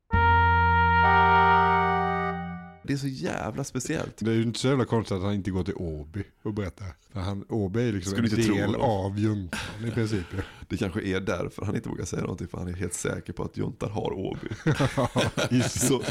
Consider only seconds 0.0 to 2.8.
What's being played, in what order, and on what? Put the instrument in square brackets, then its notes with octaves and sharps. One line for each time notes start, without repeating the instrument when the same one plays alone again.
[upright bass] F2 [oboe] A#4
[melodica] G4 D#5 F#5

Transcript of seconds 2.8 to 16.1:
Det är så jävla speciellt. det är ju inte så jävla konstigt att han inte går till Åby och berättar. För han, Åby är liksom Skulle en inte tro del av juntan i princip. Det kanske är därför han inte vågar säga någonting. För han är helt säker på att juntan har Åby. så,